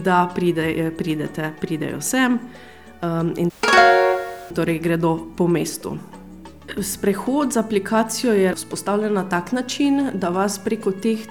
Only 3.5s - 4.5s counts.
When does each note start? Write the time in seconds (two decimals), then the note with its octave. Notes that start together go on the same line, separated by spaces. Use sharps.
3.63 A#4
3.68 C#5
3.73 F#4
3.77 F5